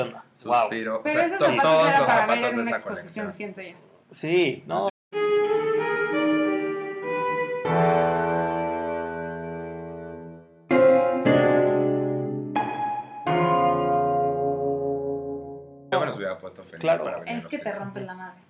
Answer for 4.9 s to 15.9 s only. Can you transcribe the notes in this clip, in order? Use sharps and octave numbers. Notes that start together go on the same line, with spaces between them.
G#4
A4
G#4 A#4
D#4 D5
G4
B4
E2 A4
C4 C#4 F4
C3 G#3 D4 F#4
G#5
E2 C#3 F3 F4